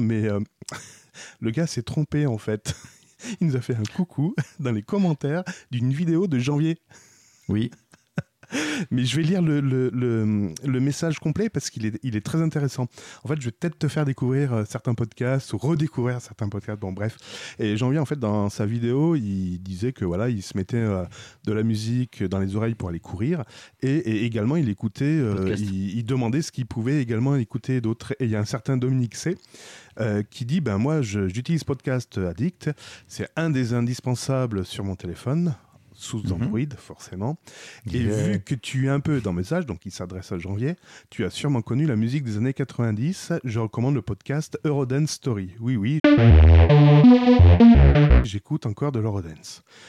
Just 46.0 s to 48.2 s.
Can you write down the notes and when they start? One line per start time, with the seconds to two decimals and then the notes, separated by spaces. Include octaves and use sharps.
46.04 D4
46.18 A#2
46.30 D#2
46.46 E2
46.69 D3
47.04 B3
47.26 B3
47.39 F2
47.60 A#3
47.75 C#2
47.95 D3
48.10 B1